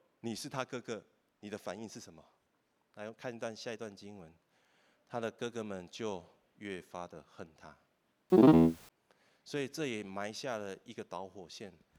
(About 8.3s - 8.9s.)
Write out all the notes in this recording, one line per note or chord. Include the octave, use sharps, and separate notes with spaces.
F#3
A2
C3
D#3
E2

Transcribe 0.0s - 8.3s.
你是他哥哥，你的反应是什么？来看一段下一段经文，他的哥哥们就越发的恨他。